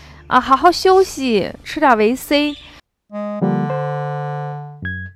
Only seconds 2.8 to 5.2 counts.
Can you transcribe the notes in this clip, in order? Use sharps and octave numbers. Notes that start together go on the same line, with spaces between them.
G#3
D3 F3 G3 A#3
C5
F#2 G#6